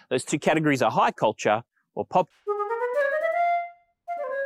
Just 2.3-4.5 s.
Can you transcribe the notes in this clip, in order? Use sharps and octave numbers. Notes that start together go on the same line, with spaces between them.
G#4
G#4
A#4
B4
D5
C#5
D#5
E5
F5
F5
D5
C5
C#5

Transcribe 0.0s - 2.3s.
Those two categories are high culture or pop